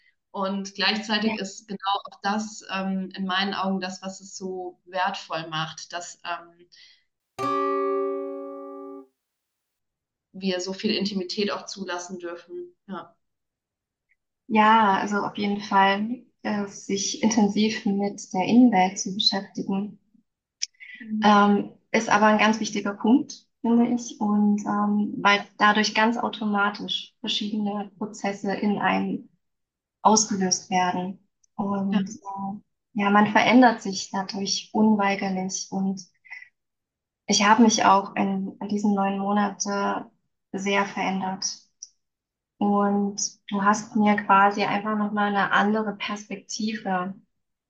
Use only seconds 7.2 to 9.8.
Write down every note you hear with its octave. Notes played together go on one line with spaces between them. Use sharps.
C#4 G4